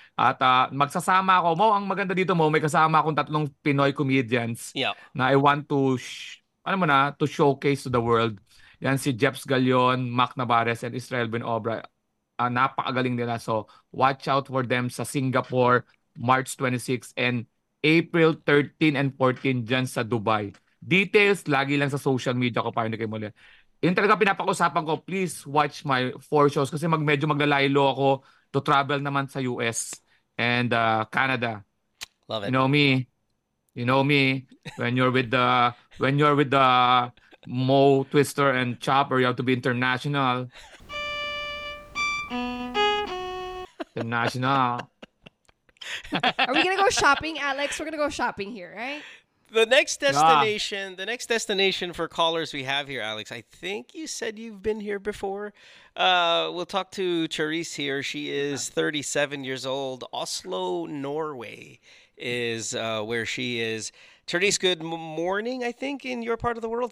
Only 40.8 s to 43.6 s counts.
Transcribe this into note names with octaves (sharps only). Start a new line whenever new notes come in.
D5
D6
B3
G#4
F#4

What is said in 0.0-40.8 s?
At ah, magsasama ako. Mo, ang maganda dito mo, may kasama akong tatlong Pinoy comedians yeah. na I want to, sh- ano mo na, to showcase to the world. Yan si Jeps Galion, Mac Navarez, and Israel Ben Obra. Ah, napakagaling nila. So, watch out for them sa Singapore, March 26 and April 13 and 14 dyan sa Dubai. Details, lagi lang sa social media ko hindi kayo muli. Yun talaga pinapag-usapan ko, please watch my four shows kasi mag medyo maglalaylo ako to travel naman sa US and uh, Canada. Love it. You know me. You know me. When you're with the when you're with the Mo Twister and Chopper, you have to be international.